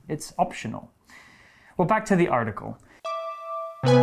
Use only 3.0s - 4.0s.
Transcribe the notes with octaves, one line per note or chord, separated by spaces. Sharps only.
E5 D6
C3 B3 B4 G#5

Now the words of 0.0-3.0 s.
It's optional. Well, back to the article.